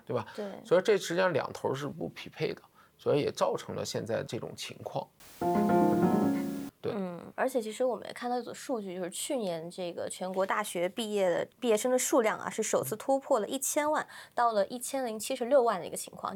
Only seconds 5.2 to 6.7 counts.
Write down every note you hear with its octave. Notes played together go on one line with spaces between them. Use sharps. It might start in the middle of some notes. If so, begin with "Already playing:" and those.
F3
G#3
F3
D#3
F3
F#3
G#3
C#4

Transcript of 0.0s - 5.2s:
对吧？对。所以这实际上两头是不匹配的，所以也造成了现在这种情况。